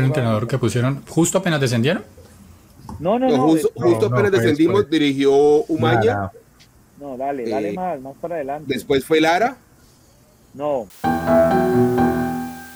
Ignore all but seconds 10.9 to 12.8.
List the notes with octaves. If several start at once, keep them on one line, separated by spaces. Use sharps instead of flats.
E2 G5
E2 E5
F#3 G5
B2
E2 G5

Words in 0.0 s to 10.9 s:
el entrenador que pusieron? ¿Justo apenas descendieron? No, no, no. justo, apenas descendimos, dirigió Umaña. No, dale, dale eh, más, más para adelante. Después fue Lara. No.